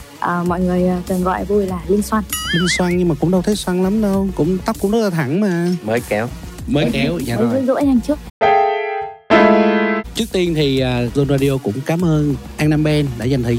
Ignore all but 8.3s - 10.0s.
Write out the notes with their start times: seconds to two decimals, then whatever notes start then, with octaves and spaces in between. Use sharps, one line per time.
8.41 G#4 A4 E5 F5 G5
9.30 G#3 A3 E4 F4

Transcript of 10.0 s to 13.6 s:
Trước tiên thì uh, Zone Radio cũng cảm ơn An Nam Ben đã dành thời